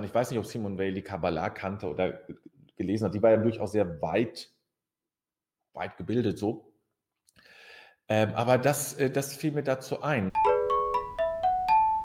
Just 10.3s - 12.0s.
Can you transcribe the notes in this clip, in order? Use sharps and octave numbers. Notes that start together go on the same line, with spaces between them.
A5
G#4 B4 D5 B5
C#6
B5
E5
F#5
A5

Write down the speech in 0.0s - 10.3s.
Ich weiß nicht, ob Simon Weil die Kabbalah kannte oder gelesen hat. Die war ja durchaus sehr weit, weit gebildet so. Ähm, aber das, äh, das fiel mir dazu ein.